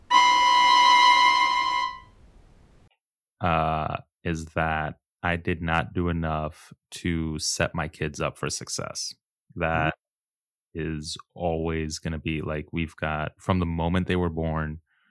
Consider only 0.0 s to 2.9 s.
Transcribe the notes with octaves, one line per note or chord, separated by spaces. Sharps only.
B5 C6